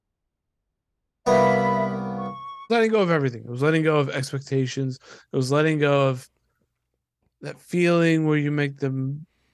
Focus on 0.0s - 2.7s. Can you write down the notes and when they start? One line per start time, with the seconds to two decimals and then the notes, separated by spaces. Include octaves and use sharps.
1.26 C2 A#3 B3 E5 B5
2.18 C#6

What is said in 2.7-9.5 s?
letting go of everything. It was letting go of expectations. It was letting go of that feeling where you make them